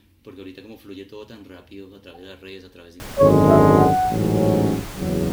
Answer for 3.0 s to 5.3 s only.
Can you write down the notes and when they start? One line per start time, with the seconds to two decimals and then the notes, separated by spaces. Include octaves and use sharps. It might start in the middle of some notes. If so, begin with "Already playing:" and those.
3.18 G#1 F#2 D3 G#3 C#5
3.48 E5
3.78 F#5
4.07 A1 G#2 F#3 C#4
4.96 F#1 E2 C#3 F#3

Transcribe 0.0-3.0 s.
porque ahorita como fluye todo tan rápido a través de las redes, a través de